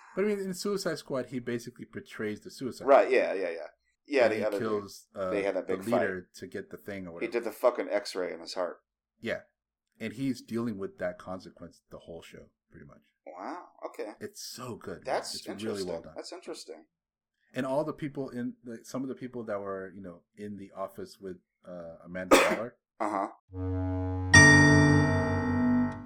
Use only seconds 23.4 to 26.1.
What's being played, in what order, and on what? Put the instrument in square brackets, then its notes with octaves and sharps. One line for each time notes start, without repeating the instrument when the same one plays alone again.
[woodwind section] F#2
[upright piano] G1 [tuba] D3 [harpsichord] A#5 D6
[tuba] B3